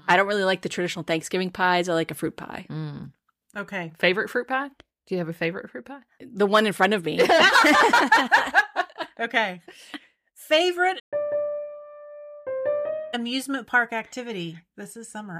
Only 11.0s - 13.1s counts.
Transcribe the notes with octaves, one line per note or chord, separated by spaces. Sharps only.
D5
D5
C5
D5
D#5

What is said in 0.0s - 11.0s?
I don't really like the traditional Thanksgiving pies. I like a fruit pie. Mm. Okay. Favorite fruit pie? Do you have a favorite fruit pie? The one in front of me. okay. Favorite